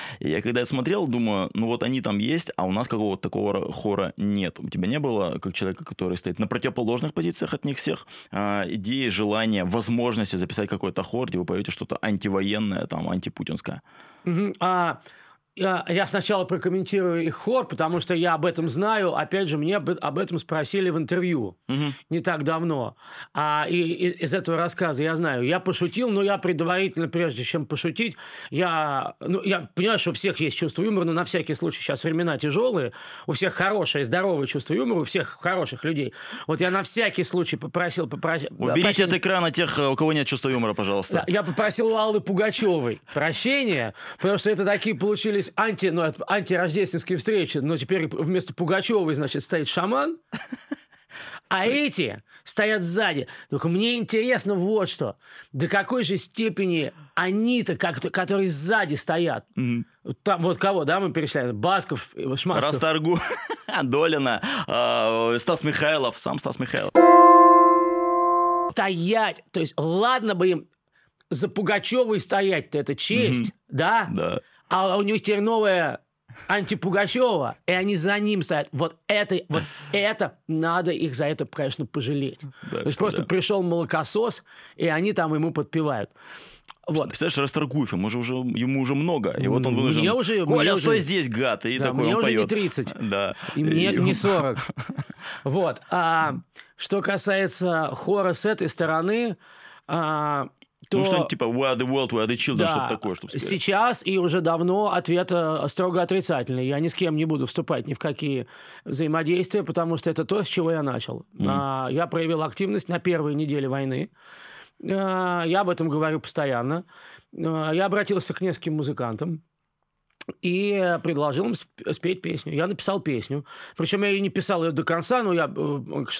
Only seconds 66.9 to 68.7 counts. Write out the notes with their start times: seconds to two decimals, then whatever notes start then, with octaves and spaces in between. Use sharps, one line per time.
66.95 E4 F4 C5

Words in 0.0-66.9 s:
И я когда я смотрел, думаю, ну вот они там есть, а у нас какого-то такого хора нет. У тебя не было, как человека, который стоит на противоположных позициях от них всех, а, идеи, желания, возможности возможности записать какой-то хор, где вы поете что-то антивоенное, там, антипутинское. Угу. А я сначала прокомментирую их хор, потому что я об этом знаю. Опять же, мне об этом спросили в интервью угу. не так давно. А и, и, из этого рассказа я знаю. Я пошутил, но я предварительно, прежде чем пошутить, я, ну, я понимаю, что у всех есть чувство юмора, но на всякий случай сейчас времена тяжелые, у всех хорошее, здоровое чувство юмора, у всех хороших людей. Вот я на всякий случай попросил... попросил Уберите прощения. от экрана тех, у кого нет чувства юмора, пожалуйста. Да, я попросил у Аллы Пугачевой прощения, потому что это такие получились есть анти, ну, антирождественские встречи, но теперь вместо Пугачевой, значит, стоит шаман, а эти стоят сзади. Только мне интересно вот что. До какой же степени они-то, как, которые сзади стоят. Там вот кого, да, мы перечисляем? Басков, Шмасков. Расторгу, Долина, э, Стас Михайлов, сам Стас Михайлов.